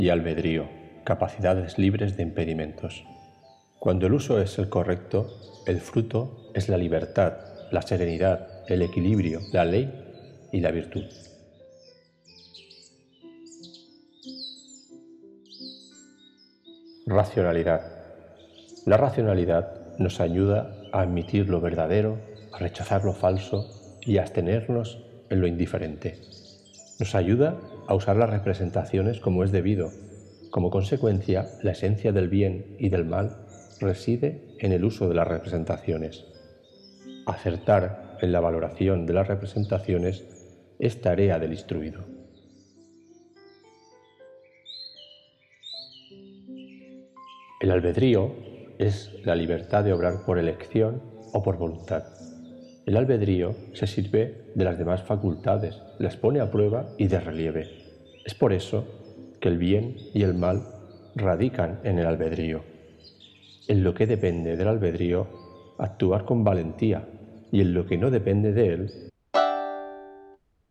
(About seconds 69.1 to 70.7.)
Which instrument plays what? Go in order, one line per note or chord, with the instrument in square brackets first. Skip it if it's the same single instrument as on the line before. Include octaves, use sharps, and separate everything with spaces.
[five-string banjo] D4 G4 E5 F#5